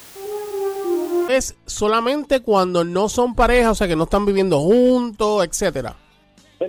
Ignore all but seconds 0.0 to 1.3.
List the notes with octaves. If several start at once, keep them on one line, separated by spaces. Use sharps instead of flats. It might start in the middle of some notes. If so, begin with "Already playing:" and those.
G4
G#4
G4
G4
F4
D#4
F4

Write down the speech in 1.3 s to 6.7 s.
es solamente cuando no son pareja, o sea, que no están viviendo juntos, etcétera. Pues